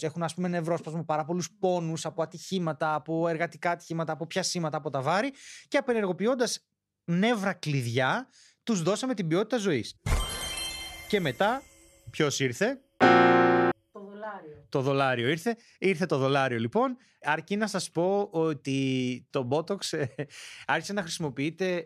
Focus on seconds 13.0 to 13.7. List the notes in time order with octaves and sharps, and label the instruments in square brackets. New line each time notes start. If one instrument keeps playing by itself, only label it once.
[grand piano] A#2 F3 C4 F#4